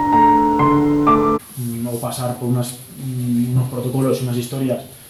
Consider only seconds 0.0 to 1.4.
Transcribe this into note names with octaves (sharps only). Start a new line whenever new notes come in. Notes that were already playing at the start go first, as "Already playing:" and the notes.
Already playing: D3 D4 A#5
A3 A#5
D3 C6
A3 D6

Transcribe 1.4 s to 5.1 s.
mm, o pasar por unas, mm, unos protocolos y unas historias